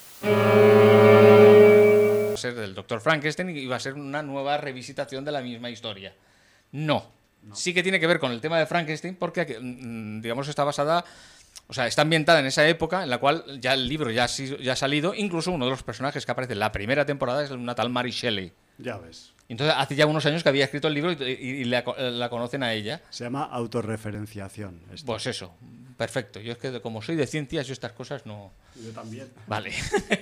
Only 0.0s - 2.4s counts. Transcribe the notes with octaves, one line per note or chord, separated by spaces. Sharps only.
A2 G3 G#3